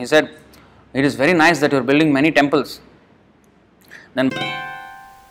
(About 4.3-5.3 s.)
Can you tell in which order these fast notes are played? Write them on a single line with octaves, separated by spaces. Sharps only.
C5 F#5 G5 A5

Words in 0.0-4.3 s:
said it is very nice that you are building many temples then